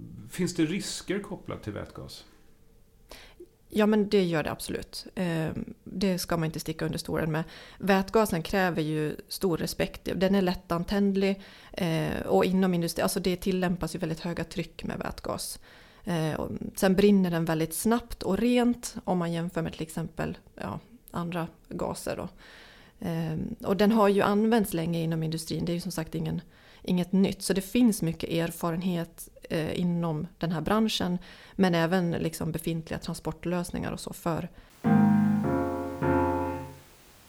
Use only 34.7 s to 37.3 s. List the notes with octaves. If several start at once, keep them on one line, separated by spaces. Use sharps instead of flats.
G#2 D#3 A#3
F2 C#3
F2 C#3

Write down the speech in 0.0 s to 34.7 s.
finns det risker kopplat till vätgas? Ja men det gör det absolut. Ehm, det ska man inte sticka under stolen med. Vätgasen kräver ju stor respekt. Den är lättantändlig eh, och inom industrin, alltså det tillämpas ju väldigt höga tryck med vätgas. Eh, sen brinner den väldigt snabbt och rent om man jämför med till exempel ja, andra gaser. Då. Ehm, och den har ju använts länge inom industrin, det är ju som sagt ingen, inget nytt. Så det finns mycket erfarenhet eh, inom den här branschen. Men även liksom befintliga transportlösningar och så för